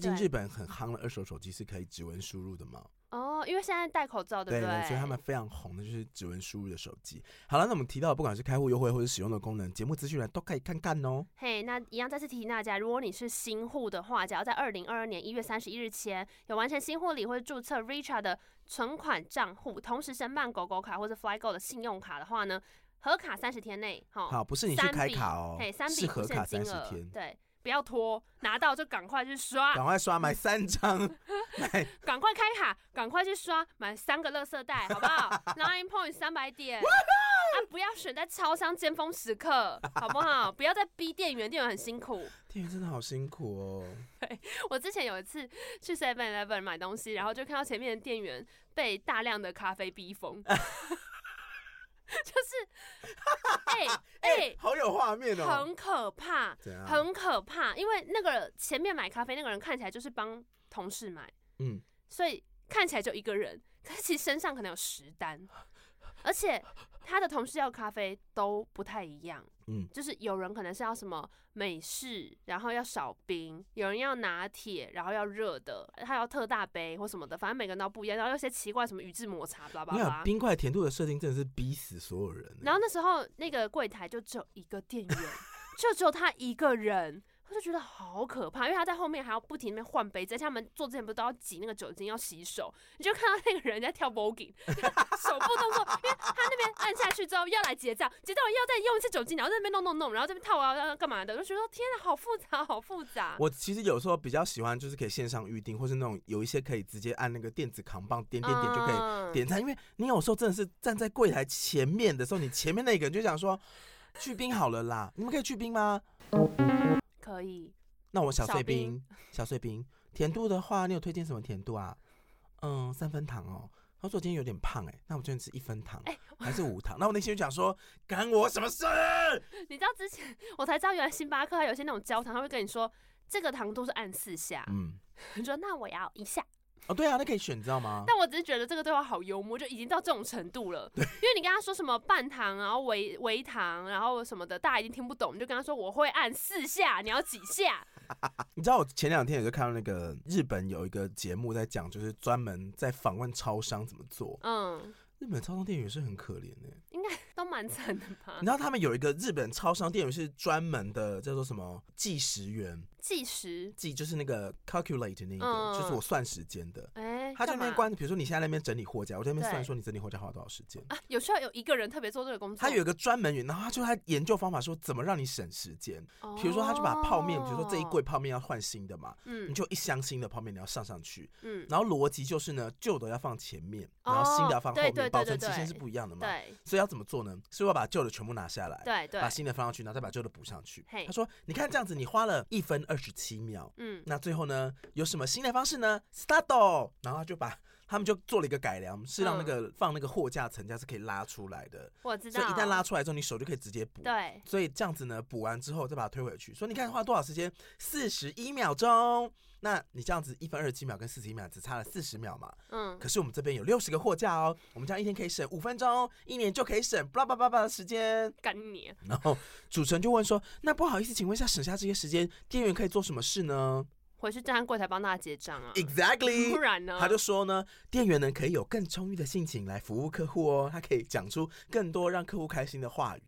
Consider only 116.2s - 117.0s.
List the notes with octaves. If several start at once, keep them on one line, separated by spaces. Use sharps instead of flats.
D#3 G#3
C3 C#4
C4
D#3 C#4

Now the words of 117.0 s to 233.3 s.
可以。那我小碎冰，小碎冰，甜度的话，你有推荐什么甜度啊？嗯，三分糖哦。他说我今天有点胖哎，那我今天吃一分糖，哎，还是无糖？那我内心就讲说，干我什么事？你知道之前 我才知道，原来星巴克还有些那种焦糖，他会跟你说这个糖度是按四下。嗯，你说那我要一下。哦，对啊，那可以选，你知道吗？但我只是觉得这个对话好幽默，就已经到这种程度了。对，因为你跟他说什么半糖，然后微微糖，然后什么的，大家已经听不懂，你就跟他说我会按四下，你要几下？你知道我前两天也就看到那个日本有一个节目在讲，就是专门在访问超商怎么做。嗯。日本超商店员是很可怜的，应该都蛮惨的吧？你知道他们有一个日本超商店员是专门的叫做什么计时员？计时计就是那个 calculate 那个，嗯、就是我算时间的。哎、欸，他就那边关，比如说你现在那边整理货架，我在那边算说你整理货架花了多少时间啊？有需要有一个人特别做这个工作？他有一个专门员，然后他就他研究方法说怎么让你省时间。哦、比如说他就把泡面，比如说这一柜泡面要换新的嘛，嗯，你就一箱新的泡面你要上上去，嗯，然后逻辑就是呢，旧的要放前面，然后新的要放后面。保存期限是不一样的嘛？对，所以要怎么做呢？是要把旧的全部拿下来，对对，把新的放上去，然后再把旧的补上去。他说：“你看这样子，你花了一分二十七秒。嗯，那最后呢，有什么新的方式呢？Start，然后他就把 他们就做了一个改良，是让那个放那个货架层架是可以拉出来的。我知道，所以一旦拉出来之后，你手就可以直接补。对，所以这样子呢，补完之后再把它推回去。说你看花多少时间？四十一秒钟。那你这样子一分二十七秒跟四十一秒只差了四十秒嘛？嗯，可是我们这边有六十个货架哦，我们这样一天可以省五分钟，一年就可以省巴拉巴拉巴拉的时间。干你！然后主持人就问说：“那不好意思，请问一下，省下这些时间，店员可以做什么事呢？”回去站在柜台帮大家结账啊。Exactly。不然呢？他就说呢，店员呢可以有更充裕的性情来服务客户哦，他可以讲出更多让客户开心的话语。